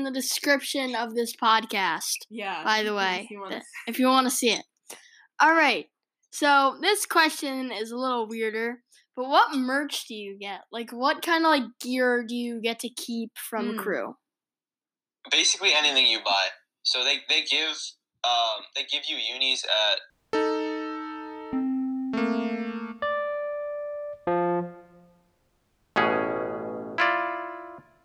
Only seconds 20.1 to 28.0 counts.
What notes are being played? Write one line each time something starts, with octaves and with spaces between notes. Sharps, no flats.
D#4 A4
C4
A3 A#3
D5
F3
A1 B2 C#4 G#4
E4 F4 D5